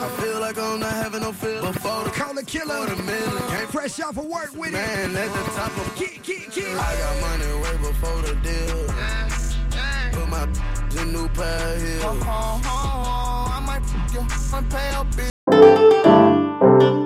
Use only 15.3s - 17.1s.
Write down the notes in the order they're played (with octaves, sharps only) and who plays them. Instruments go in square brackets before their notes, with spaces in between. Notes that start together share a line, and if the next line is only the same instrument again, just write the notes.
[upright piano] G2 E3 C4 E4 [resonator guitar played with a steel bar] A4
[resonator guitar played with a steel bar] G4
A4
G4
[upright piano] G2 D3 A3 E4 G4 [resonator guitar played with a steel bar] D4
[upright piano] C3 G3 C4 A4
[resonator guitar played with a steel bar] D4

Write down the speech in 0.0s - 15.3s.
I feel like I'm not having no feel. Before the Call a killer. quarter million came Fresh off of work with it. man at the top of. Get, get, get. I got money way before the deal. Put my in new pair here. Oh, oh, oh, I might f- you, I pay a bill.